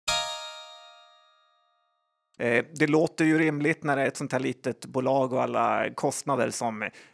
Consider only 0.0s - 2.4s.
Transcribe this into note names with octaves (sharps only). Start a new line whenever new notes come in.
D#5 F5 G#5 A#5 D6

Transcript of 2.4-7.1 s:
Det låter ju rimligt när det är ett sånt här litet bolag och alla kostnader som